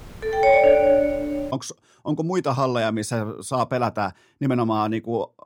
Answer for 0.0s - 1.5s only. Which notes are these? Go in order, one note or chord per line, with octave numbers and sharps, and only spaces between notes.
A4
G5
C#5
D5
D4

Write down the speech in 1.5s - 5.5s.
Onko, onko muita halleja, missä saa pelätä nimenomaan niin kuin